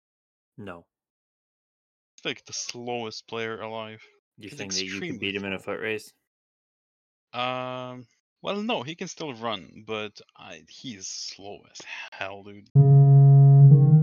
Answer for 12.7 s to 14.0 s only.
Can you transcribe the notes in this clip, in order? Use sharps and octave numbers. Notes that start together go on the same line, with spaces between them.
C#3
D#3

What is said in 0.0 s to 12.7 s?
No. He's like the slowest player alive. You He's think that you can beat him in a foot race? Um, well, no, he can still run, but I, he's slow as hell, dude.